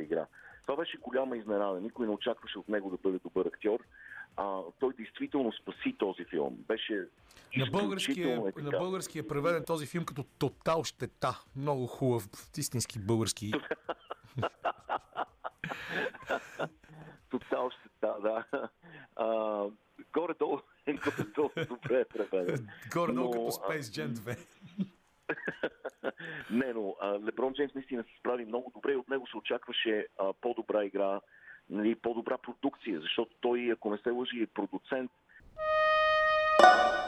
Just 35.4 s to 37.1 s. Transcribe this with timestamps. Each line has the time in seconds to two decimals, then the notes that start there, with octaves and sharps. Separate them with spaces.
35.59 D#5
36.59 D5 F#5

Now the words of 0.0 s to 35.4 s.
игра. Това беше голяма изненада. Никой не очакваше от него да бъде добър актьор. А, той действително спаси този филм. Беше На български, е, на български е преведен този филм като Тотал щета. Много хубав, истински български. Тотал ще да. А, горе-долу, горе-долу добре е преведен. Горе-долу Но, като Space Jam 2. Не, но а, Леброн Джеймс наистина се справи много добре и от него се очакваше а, по-добра игра, нали, по-добра продукция, защото той, ако не се лъжи, е продуцент